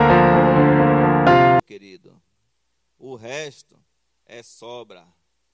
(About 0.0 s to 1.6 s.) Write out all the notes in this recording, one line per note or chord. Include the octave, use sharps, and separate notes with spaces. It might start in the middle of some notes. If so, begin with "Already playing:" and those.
Already playing: D2 D3 A#3 A#4 C5 A#5
F3
D2
D3
A#3
F3
C3 F4 F5